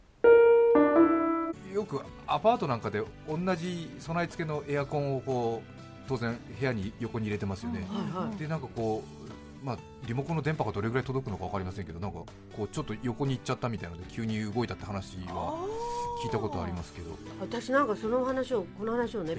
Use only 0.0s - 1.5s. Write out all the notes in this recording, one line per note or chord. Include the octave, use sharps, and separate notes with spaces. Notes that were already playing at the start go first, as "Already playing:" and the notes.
A#4
D4
E4